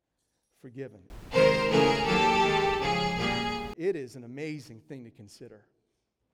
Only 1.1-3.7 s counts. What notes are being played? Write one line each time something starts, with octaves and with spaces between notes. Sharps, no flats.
C3 D#3 G#3 A#4 C5
C#3 E3 A3 G#4 A#4
D#3 F#3 A#3 G4 A4
D#3 G#3
C#3 F3 G#3 G#4
A#2 G3 A#3 G#4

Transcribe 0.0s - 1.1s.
forgiven.